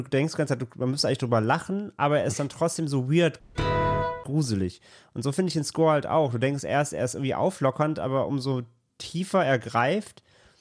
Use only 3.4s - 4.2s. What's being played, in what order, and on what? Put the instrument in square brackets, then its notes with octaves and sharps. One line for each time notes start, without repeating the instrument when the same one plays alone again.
[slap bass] D1 G2 [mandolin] E4 D#5 [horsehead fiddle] B4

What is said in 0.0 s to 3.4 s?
denkst Zeit, du, man müsste eigentlich drüber lachen, aber er ist dann trotzdem so weird